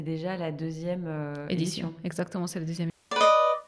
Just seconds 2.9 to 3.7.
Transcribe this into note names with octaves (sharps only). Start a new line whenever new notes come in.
B4 D5 D#5